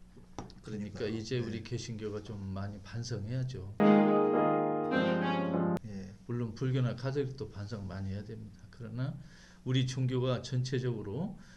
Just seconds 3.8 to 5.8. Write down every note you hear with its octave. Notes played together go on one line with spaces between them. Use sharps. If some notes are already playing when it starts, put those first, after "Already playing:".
Already playing: D#3 G#3 A#3 F4 G#4 D#5
D#3 A#3 F4 G#4 D#5
G2 F3 G#3 C4
C#4
G2 F3 G#3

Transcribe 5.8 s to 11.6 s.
예. 물론 불교나 가톨릭도 반성 많이 해야 됩니다. 그러나 우리 종교가 전체적으로